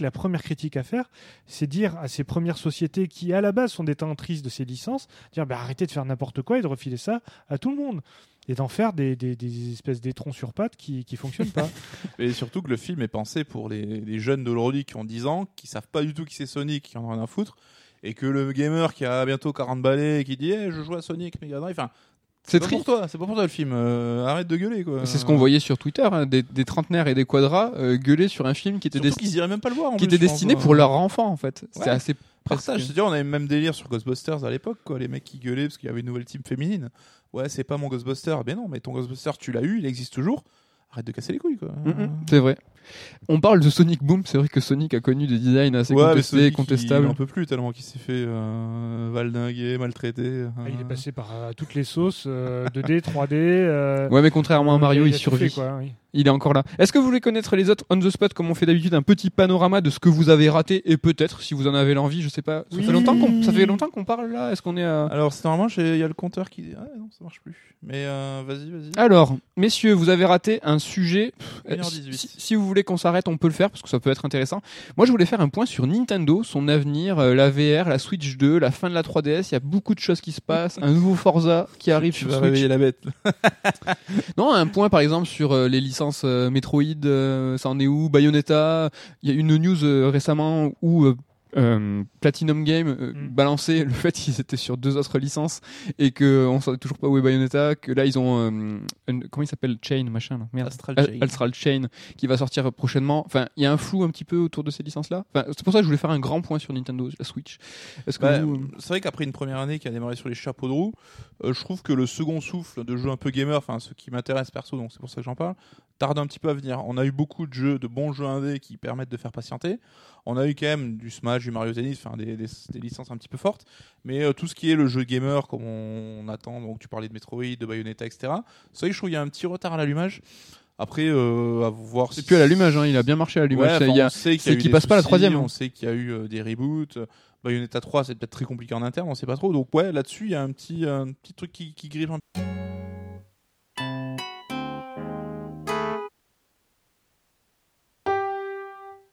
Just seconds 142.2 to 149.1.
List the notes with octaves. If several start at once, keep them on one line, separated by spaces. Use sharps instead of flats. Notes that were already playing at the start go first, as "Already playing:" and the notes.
F#2 G#3 C#5
C3 A5 B5
F#4 B5
D2 C4
D#2 G#3
A3 G#4 B4
G4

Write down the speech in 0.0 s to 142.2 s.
La première critique à faire, c'est dire à ces premières sociétés qui à la base sont détentrices de ces licences, dire bah, arrêtez de faire n'importe quoi et de refiler ça à tout le monde et d'en faire des, des, espèces d'étrons sur pattes qui qui fonctionnent pas. Et surtout que le film est pensé pour les, les jeunes d'aujourd'hui qui ont 10 ans, qui savent pas du tout qui c'est Sonic, qui en ont rien à foutre, et que le gamer qui a bientôt 40 balais et qui dit Eh, je joue à Sonic Mega Drive, enfin, C'est pas pour toi, c'est pas pour toi le film, euh, arrête de gueuler quoi. C'est ce qu'on voyait sur Twitter, hein, des, des trentenaires et des quadras euh, gueuler sur un film qui était, Surtout desti- qu'ils iraient même pas le voir en qui plus, était destiné quoi. pour leurs enfants en fait. Ouais. assez Partage, c'est-à-dire on avait même délire sur Ghostbusters à l'époque, quoi. Les mecs qui gueulaient parce qu'il y avait une nouvelle team féminine. Ouais, c'est pas mon Ghostbuster. Ben non, mais ton Ghostbuster, tu l'as eu, il existe toujours. Arrête de casser les couilles, quoi. Mm, mm, c'est vrai. On parle de Sonic Boom, c'est vrai que Sonic a connu des designs assez Ouais, contestés, Sonic, contestables. Il en peut plus tellement qu'il s'est fait euh, valdinguer, maltraiter. Ah, il est euh. passé par euh, toutes les sauces, euh, 2D, 3D. euh, Ouais, mais contrairement à Mario, il, survit. fait, quoi, oui. Il est encore là. Est-ce que vous voulez connaître les autres on the spot comme on fait d'habitude un petit panorama de ce que vous avez raté et peut-être si vous en avez l'envie, je sais pas. Ça Oui. fait longtemps qu'on ça fait longtemps qu'on parle là. Est-ce qu'on est à Alors, c'est normalement, il y a le compteur qui dit Ah non, ça marche plus. Mais euh, vas-y, vas-y. Alors, messieurs, vous avez raté un sujet. Euh, 1h18. Si, si vous voulez qu'on s'arrête, on peut le faire parce que ça peut être intéressant. Moi, je voulais faire un point sur Nintendo, son avenir, euh, la VR, la Switch 2, la fin de la 3DS. Il y a beaucoup de choses qui se passent. Un nouveau Forza qui arrive tu sur vas Switch. réveiller la bête. Non, un point par exemple sur euh, les licences euh, Metroid, ça en est où? Bayonetta, il y a une news récemment où euh, euh, Platinum Game euh, Mm. balançait le fait qu'ils étaient sur deux autres licences et que on savait toujours pas où est Bayonetta, que là ils ont euh, une- comment il s'appelle Chain machin là, merde. Astral Al- Chain. Astral Chain qui va sortir prochainement. Enfin, il y a un flou un petit peu autour de ces licences là. Enfin, c'est pour ça que je voulais faire un grand point sur Nintendo, la Switch. Est-ce que Bah, vous, euh, c'est vrai qu'après une première année qui a démarré sur les chapeaux de roue, euh, je trouve que le second souffle de jeux un peu gamer, enfin ce qui m'intéresse perso, donc c'est pour ça que j'en parle, tarde un petit peu à venir. On a eu beaucoup de jeux, de bons jeux indés qui permettent de faire patienter. On a eu quand même du Smash, du Mario Tennis, enfin des, des- des licences un petit peu fortes. Mais euh, tout ce qui est le jeu gamer, comme on, attend, donc tu parlais de Metroid, de Bayonetta, etc. Vrai que je trouve qu'il y a un petit retard à l'allumage. Après, euh, à voir. si- plus à l'allumage, hein, il a bien marché à l'allumage. Ouais, Ça, enfin, y y c'est qu'il des passe pas la troisième, hein. On sait qu'il y a eu euh, des reboots. Bayonetta 3, c'est peut-être très compliqué en interne, on sait pas trop. Donc ouais, là-dessus, il y a un petit, un petit truc qui, qui griffe un